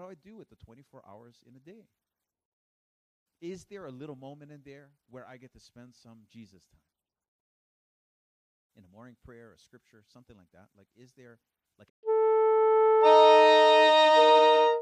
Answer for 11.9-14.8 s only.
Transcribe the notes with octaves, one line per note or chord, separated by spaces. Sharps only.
A4
D#5 A#5
A#4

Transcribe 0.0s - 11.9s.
I do with the 24 hours in a day? Is there a little moment in there where I get to spend some Jesus time? In a morning prayer, a scripture, something like that. Like, is there like,